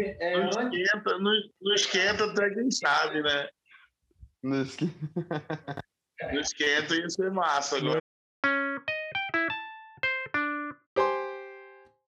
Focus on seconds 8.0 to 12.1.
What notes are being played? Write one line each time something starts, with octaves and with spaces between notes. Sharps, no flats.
C#4
D#5
G5
E4
A5
C5
D4
G4 C5 G#5 C6